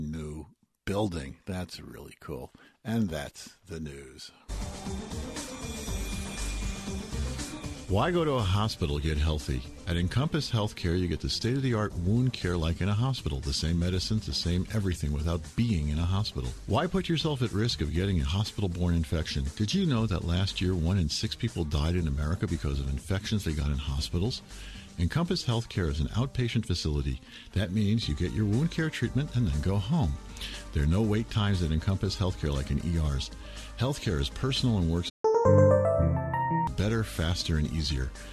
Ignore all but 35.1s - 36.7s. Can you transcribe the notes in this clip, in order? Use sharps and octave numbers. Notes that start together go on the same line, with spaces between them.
A4
A#4
G2 D3 C5
C5
D5
E5
E2 C3 E3
A5
A#5
E3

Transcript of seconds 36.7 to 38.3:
better, faster, and easier.